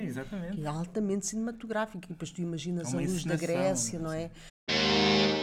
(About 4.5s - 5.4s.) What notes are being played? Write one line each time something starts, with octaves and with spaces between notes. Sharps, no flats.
D#2 G#2